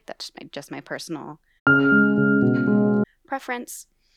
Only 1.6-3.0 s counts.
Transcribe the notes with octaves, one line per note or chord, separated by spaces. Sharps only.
C#3 F6
G#3
C#3
B2
G#3